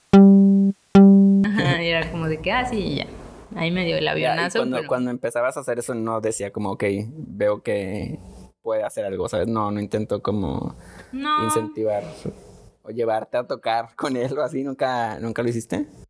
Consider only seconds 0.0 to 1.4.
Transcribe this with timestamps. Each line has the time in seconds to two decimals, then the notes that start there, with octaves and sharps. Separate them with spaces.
0.13 G3
0.95 G3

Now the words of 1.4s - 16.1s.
Ajá, y era como de que, ah, sí, ya. Ahí me dio el Ya, y avionazo. cuando, pero- cuando empezabas a hacer eso no decía como, ok, veo que puede hacer algo, ¿sabes? No, no intento como No, incentivar o llevarte a tocar con él o así, ¿nunca, nunca lo hiciste?